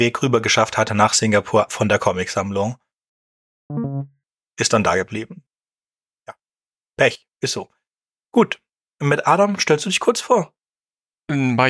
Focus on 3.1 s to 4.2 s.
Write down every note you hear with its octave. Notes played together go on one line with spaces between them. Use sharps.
D3
A#3
C#3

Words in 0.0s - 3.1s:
Weg rüber geschafft hatte nach Singapur von der Comicsammlung,